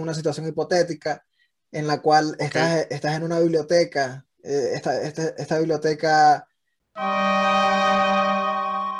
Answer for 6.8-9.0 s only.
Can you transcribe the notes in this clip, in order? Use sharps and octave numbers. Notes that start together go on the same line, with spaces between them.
G3 D#5 G5 C6 C#6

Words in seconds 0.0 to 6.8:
una situación hipotética en la cual okay. estás, estás en una biblioteca, eh, esta, esta, esta, biblioteca,